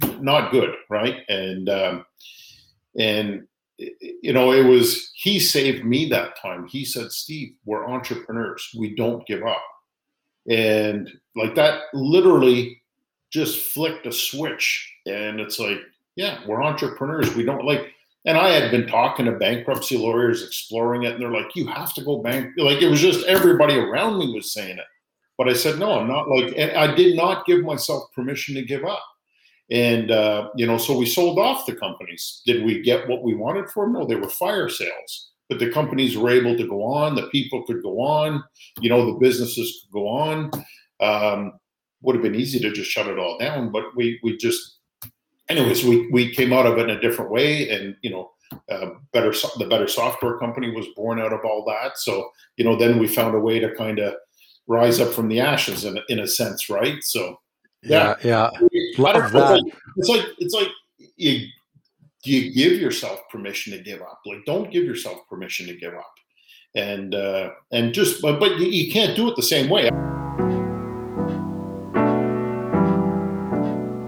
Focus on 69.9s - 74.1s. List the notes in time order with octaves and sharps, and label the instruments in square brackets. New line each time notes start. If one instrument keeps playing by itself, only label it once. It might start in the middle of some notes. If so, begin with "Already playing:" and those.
Already playing: [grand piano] C#2 C#3 E3
A2 F#3 B3
G2 E3 B3
B2 A3 D4 F#4
F#2 E3 G3
B2 F#3 A3 D4